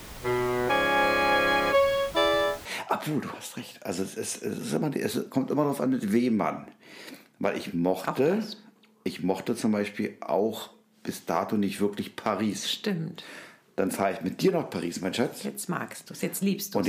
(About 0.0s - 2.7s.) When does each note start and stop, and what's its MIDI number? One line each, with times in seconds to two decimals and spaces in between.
0.24 0.64 47
0.68 1.72 44
0.68 1.72 53
0.68 1.72 61
0.68 1.72 74
0.68 1.72 80
1.72 2.04 73
2.14 2.50 64
2.14 2.50 68
2.14 2.50 74